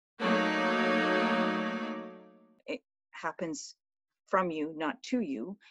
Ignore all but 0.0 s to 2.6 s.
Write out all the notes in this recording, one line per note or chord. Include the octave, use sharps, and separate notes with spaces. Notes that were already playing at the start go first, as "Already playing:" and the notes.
F#3 A3 A#3 D#4 C#5 D5